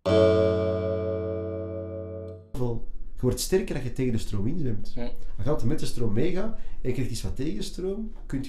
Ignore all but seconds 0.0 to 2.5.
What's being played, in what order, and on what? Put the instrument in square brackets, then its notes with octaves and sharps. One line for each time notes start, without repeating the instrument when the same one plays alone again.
[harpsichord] F#2 A2